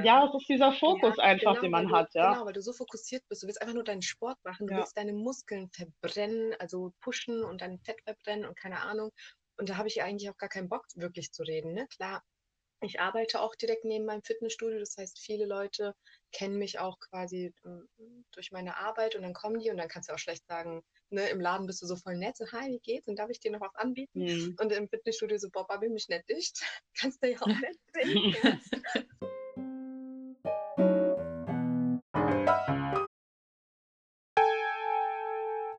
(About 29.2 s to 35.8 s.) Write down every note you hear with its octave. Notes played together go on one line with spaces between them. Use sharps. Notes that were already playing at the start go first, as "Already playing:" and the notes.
C5
C4
D5 D#5 G5 G#5
F#3 A3 C#4 D#4 E4 F#4
E2
B2 E3 B3 F#5
E1 G#2 D4 G#4
G2 C5
D#5 E5 F#5 B5 E6 F6
C#2
G4 D#6
A4 G5 G#5 G#6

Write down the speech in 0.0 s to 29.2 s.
Ja, es ist dieser Fokus ja, einfach, genau, den man du, hat, ja. Genau, weil du so fokussiert bist, du willst einfach nur deinen Sport machen, du ja. willst deine Muskeln verbrennen, also pushen und dann Fett verbrennen und keine Ahnung. Und da habe ich eigentlich auch gar keinen Bock, wirklich zu reden. Ne? Klar, ich arbeite auch direkt neben meinem Fitnessstudio, das heißt, viele Leute kennen mich auch quasi äh, durch meine Arbeit und dann kommen die und dann kannst du auch schlecht sagen, ne, im Laden bist du so voll nett, so, hi, wie geht's und darf ich dir noch was anbieten? Mhm. Und im Fitnessstudio so, Bob, will mich nicht dicht, kannst du ja auch nett sehen.